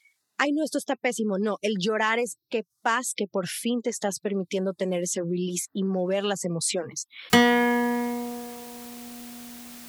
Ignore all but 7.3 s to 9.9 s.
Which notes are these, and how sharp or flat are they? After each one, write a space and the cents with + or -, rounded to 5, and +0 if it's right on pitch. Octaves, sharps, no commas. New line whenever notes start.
B3 -45